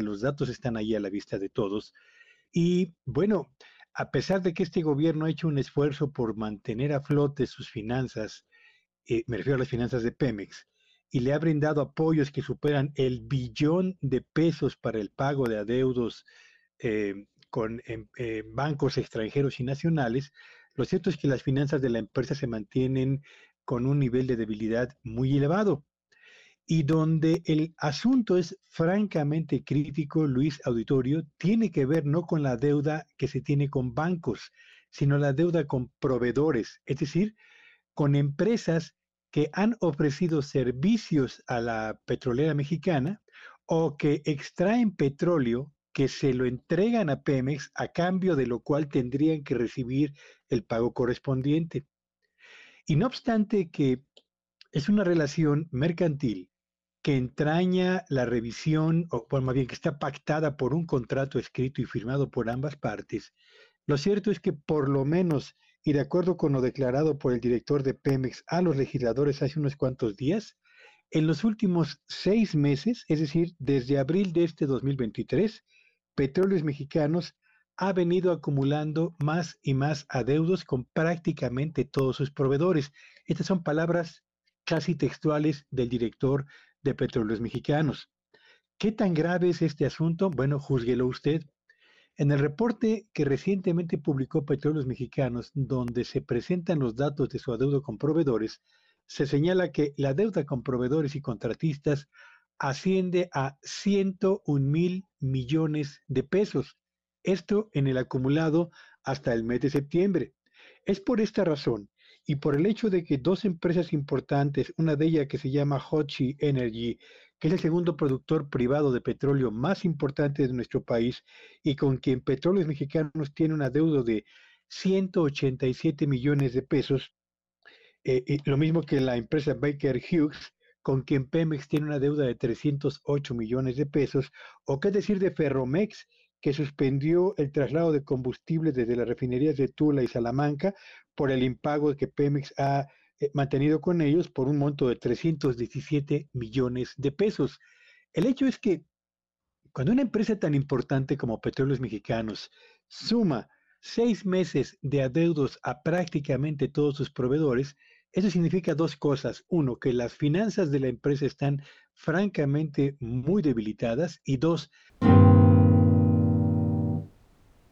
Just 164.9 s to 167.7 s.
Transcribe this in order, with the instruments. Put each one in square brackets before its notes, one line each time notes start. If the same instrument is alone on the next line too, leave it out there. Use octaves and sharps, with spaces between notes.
[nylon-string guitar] G2 A#2 D#3 C4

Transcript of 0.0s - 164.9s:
los datos están ahí a la vista de todos. Y bueno, a pesar de que este gobierno ha hecho un esfuerzo por mantener a flote sus finanzas, eh, me refiero a las finanzas de Pemex, y le ha brindado apoyos que superan el billón de pesos para el pago de adeudos eh, con bancos extranjeros y nacionales, lo cierto es que las finanzas de la empresa se mantienen con un nivel de debilidad muy elevado. Y donde el asunto es francamente crítico, Luis Auditorio, tiene que ver no con la deuda que se tiene con bancos, sino la deuda con proveedores, es decir, con empresas que han ofrecido servicios a la petrolera mexicana o que extraen petróleo que se lo entregan a Pemex a cambio de lo cual tendrían que recibir el pago correspondiente. Y no obstante que es una relación mercantil que entraña la revisión, o más bien que está pactada por un contrato escrito y firmado por ambas partes, lo cierto es que por lo menos y de acuerdo con lo declarado por el director de Pemex a los legisladores hace unos cuantos días, en los últimos seis meses, es decir, desde abril de este 2023, Petróleos Mexicanos ha venido acumulando más y más adeudos con prácticamente todos sus proveedores. Estas son palabras casi textuales del director de Petróleos Mexicanos. ¿Qué tan grave es este asunto? Bueno, júzguelo usted. En el reporte que recientemente publicó Petróleos Mexicanos, donde se presentan los datos de su adeudo con proveedores, se señala que la deuda con proveedores y contratistas asciende a 101 mil millones de pesos. Esto en el acumulado hasta el mes de septiembre. Es por esta razón y por el hecho de que dos empresas importantes, una de ellas que se llama Hochi Energy que es el segundo productor privado de petróleo más importante de nuestro país y con quien Petróleos Mexicanos tiene una deuda de 187 millones de pesos, eh, lo mismo que la empresa Baker Hughes, con quien Pemex tiene una deuda de 308 millones de pesos, o qué decir de Ferromex, que suspendió el traslado de combustible desde las refinerías de Tula y Salamanca por el impago que Pemex ha mantenido con ellos por un monto de 317 millones de pesos. El hecho es que cuando una empresa tan importante como Petróleos Mexicanos suma seis meses de adeudos a prácticamente todos sus proveedores, eso significa dos cosas. Uno, que las finanzas de la empresa están francamente muy debilitadas y dos,